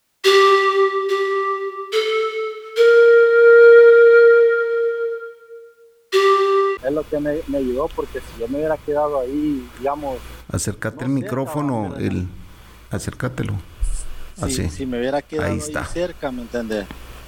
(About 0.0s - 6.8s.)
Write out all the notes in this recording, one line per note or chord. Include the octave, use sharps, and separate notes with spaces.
G4
G4
A4
A#4
G4